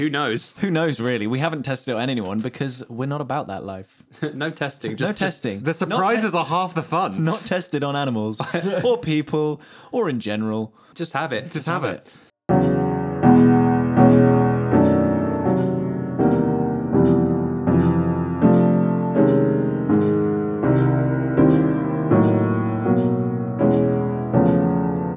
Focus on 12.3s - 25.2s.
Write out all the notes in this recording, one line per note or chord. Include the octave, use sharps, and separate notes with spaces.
E2 C#3 F#3
E2 B2 G#3 B3
E2 B2 G#3 C#4
F#2 D#3 F#3 A3 D4
C3 D#3 F#3
E2 C3 D#3 G3 A#3
F2 C3 E3 G3 B3
F2 C3 E3
C3 F3 A3 D4
C3 D#3 G#3 C#4
G#2 D#3 G#3
C2 C3 D#3
D#2 D#3 G3 C4 E4
A2 F#3 A#3 D#4
B2 F#3 A#3
E2 B2 G#3 C#4 E4
E2 C#3 F3 A3 C#4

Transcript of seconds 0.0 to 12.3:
Who knows? who knows really? We haven't tested it on anyone because we're not about that life. no testing. no Just testing. The surprises are half the fun. not tested on animals or people or in general. Just have it. Just have it.